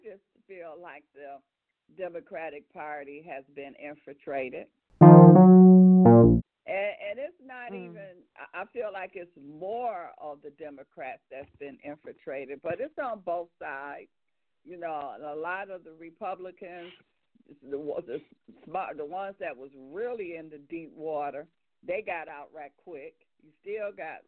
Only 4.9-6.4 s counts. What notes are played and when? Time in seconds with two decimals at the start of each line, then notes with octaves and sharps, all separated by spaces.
5.01 D#3 F3
5.35 F#3
6.05 A#2
6.23 A#1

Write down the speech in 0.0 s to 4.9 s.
just feel like the Democratic Party has been infiltrated.